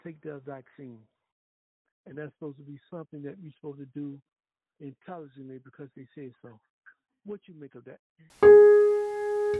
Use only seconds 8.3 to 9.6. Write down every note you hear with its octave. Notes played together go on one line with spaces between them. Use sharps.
G#4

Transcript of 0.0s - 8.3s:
take their vaccine. And that's supposed to be something that we're supposed to do intelligently because they say so. What you make of that